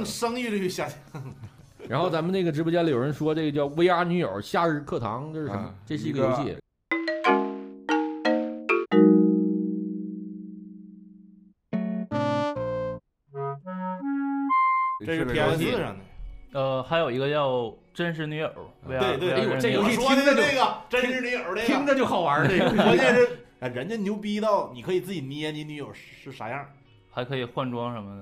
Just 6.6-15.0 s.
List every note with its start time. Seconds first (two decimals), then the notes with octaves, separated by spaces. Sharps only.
6.91 E4
7.08 D#5
7.24 G#3 C#4 F#4 A#4 F#5 C6
7.89 D#4 A#4 G#5
8.25 A#3 D#4 C5 D#5
8.69 F4 G4 A4
8.92 F#3 G#3 D#4 F#4 A#4
11.73 F#3 A3
12.12 A2 C3 D4
12.56 A#1 C5
13.30 C#3
13.64 F#3
14.02 C#4
14.50 C6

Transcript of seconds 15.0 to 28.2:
这是 PS 戏上的，呃，还有一个叫《真实女友》VR，对对，哎呦这游戏我说的听着就这个真实女友这个，听着就好玩儿，这个关键是 哎人家牛逼到你可以自己捏你女友是啥样。还可以换装什么的。